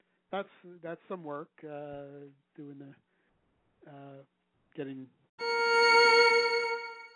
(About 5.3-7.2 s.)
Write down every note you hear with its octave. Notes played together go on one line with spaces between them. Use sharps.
A#4 C#7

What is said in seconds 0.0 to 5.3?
that's that's some work uh, doing the uh, getting